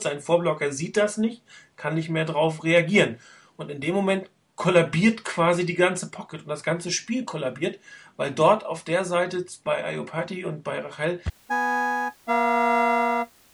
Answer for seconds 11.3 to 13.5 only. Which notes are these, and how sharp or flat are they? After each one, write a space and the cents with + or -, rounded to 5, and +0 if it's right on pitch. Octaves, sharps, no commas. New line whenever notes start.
B3 +0 G#5 +0
A#3 +35 F5 -35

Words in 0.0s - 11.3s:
Sein Vorblocker sieht das nicht, kann nicht mehr darauf reagieren. Und in dem Moment kollabiert quasi die ganze Pocket und das ganze Spiel kollabiert, weil dort auf der Seite bei Ayopati und bei Rachel